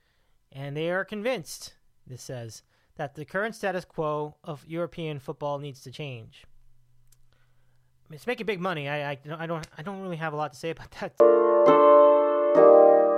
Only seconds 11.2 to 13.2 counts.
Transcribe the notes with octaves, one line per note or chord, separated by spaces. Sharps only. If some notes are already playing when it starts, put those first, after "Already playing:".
Already playing: A3 D4 F4 A#4
D4 A4 C5
G3 A#3 D#4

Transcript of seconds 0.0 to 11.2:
and they are convinced. This says that the current status quo of European football needs to change it's making big money. I, I, don't I don't really have a lot to say about that.